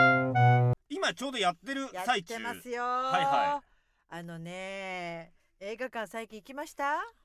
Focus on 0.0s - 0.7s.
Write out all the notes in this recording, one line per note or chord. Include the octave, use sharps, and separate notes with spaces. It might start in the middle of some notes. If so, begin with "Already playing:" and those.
Already playing: C3 F5
B2 F#5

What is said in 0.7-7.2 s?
今ちょうどやってるやっ最中てますよ。はいはあのね、映画館最近行きました？